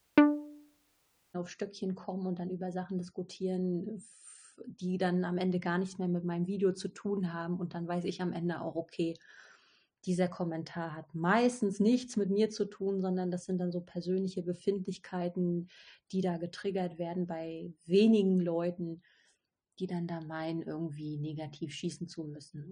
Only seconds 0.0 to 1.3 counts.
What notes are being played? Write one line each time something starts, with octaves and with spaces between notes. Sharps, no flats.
D4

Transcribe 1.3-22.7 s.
auf Stöckchen kommen und dann über Sachen diskutieren, die dann am Ende gar nichts mehr mit meinem Video zu tun haben. Und dann weiß ich am Ende auch, okay, dieser Kommentar hat meistens nichts mit mir zu tun, sondern das sind dann so persönliche Befindlichkeiten, die da getriggert werden bei wenigen Leuten, die dann da meinen, irgendwie negativ schießen zu müssen.